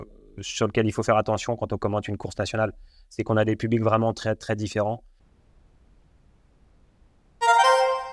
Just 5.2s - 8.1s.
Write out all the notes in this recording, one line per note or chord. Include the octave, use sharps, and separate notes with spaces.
A#4
F5
A#5
G5
C5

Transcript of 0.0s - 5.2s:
sur lequel il faut faire attention quand on commente une course nationale. C'est qu'on a des publics vraiment très, très différents